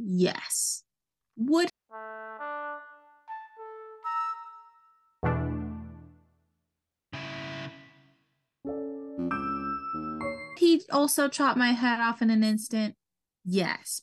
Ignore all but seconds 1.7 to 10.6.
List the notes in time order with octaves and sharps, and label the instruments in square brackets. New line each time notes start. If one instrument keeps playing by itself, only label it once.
[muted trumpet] A3
D4
[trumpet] A5
A4
[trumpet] A#5 [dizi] E6
[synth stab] E2 B2 E3 A3 D4
[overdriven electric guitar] C#3 E4
[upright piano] C#4 A4 D5
[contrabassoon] F2
[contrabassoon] C#2 [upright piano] D6 G6 D7 [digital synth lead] E6
[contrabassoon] D#2
[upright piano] C#5 C#6 [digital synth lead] C7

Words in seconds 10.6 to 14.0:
he also chop my head off in an instant? Yes,